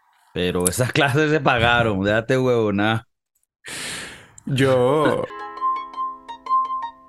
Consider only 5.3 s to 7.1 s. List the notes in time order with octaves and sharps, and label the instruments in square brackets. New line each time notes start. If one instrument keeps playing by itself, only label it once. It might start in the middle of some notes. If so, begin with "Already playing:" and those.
Already playing: [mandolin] C4 E4 G#4
G#5
C6
C#6
C6
A#5
C6
C6
A#5